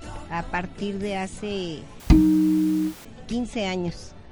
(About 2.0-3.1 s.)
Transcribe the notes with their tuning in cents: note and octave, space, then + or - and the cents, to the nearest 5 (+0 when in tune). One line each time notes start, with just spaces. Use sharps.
F#3 +0 D#4 +0